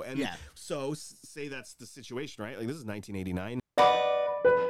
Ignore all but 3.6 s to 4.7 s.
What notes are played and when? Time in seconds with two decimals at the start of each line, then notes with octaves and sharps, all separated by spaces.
3.78 B4 D5 D#5 F#5 D6
4.45 B4